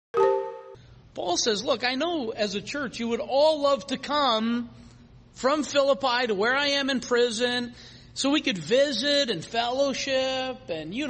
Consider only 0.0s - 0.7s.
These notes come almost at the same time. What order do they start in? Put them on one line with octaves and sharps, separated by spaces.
A#4 G4 A5 C5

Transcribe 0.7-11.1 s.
Paul says, look, I know as a church you would all love to come from Philippi to where I am in prison so we could visit and fellowship and you'd